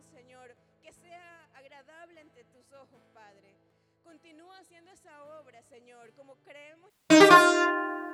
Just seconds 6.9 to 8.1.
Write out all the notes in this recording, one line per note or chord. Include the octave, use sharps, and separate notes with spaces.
D#4
G4
F4